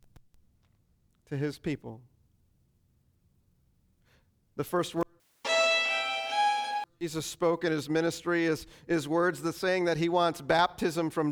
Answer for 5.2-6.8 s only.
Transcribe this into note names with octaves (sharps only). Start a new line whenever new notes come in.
E5
G5
G#5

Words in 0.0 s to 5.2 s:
to his people. The first word